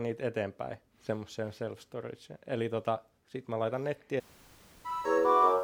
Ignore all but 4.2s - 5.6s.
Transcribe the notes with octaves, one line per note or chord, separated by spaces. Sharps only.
B5 E6
E2 C#5 A#5
E4 F#4 D6
F#2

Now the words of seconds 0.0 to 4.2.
niitä eteenpäin semmoiseen self-storageen. Eli tota, sit mä laitan nettiin,